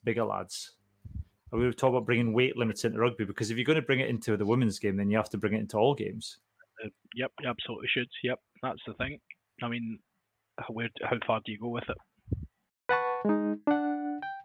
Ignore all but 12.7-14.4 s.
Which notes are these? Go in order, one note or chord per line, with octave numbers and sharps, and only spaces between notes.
B4 F#5 A5 C#6
G#3 D#4
D4 F#5
G5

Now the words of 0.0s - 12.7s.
bigger lads? We talking about bringing weight limits into rugby? Because if you're going to bring it into the women's game, then you have to bring it into all games. Uh, yep, you absolutely should. Yep, that's the thing. I mean, where how far do you go with it?